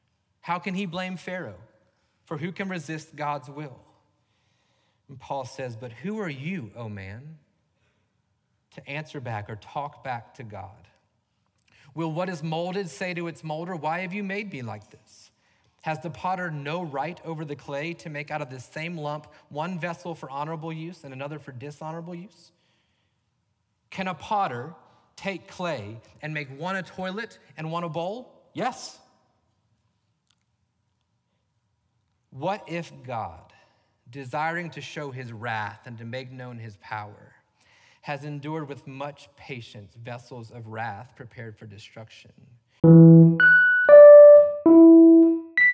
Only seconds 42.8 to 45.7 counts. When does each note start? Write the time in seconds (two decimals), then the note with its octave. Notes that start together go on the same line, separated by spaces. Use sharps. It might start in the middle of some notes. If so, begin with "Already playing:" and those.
42.84 E3
43.40 F#6
43.89 D5
44.66 E4
45.57 B6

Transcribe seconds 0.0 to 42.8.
How can he blame Pharaoh? For who can resist God's will? And Paul says, But who are you, O man, to answer back or talk back to God? Will what is molded say to its molder, Why have you made me like this? Has the potter no right over the clay to make out of this same lump one vessel for honorable use and another for dishonorable use? Can a potter take clay and make one a toilet and one a bowl? Yes. What if God, desiring to show his wrath and to make known his power, has endured with much patience vessels of wrath prepared for destruction,